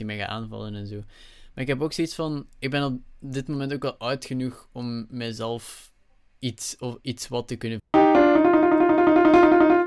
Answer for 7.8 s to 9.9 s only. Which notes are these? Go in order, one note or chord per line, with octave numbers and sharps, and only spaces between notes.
D#4 G4
D4 F4
D#4
F4
D#4
F4
D#4
F4
D#4
F4
D#4
F4
D#4
F4
D#4
F4
D#4
F4